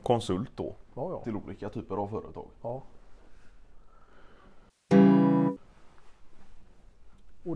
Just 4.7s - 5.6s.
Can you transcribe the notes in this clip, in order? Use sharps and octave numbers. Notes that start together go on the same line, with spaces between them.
C#3 E3 G3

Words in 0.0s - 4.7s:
konsult då Ja, ja. till olika typer av företag. ja.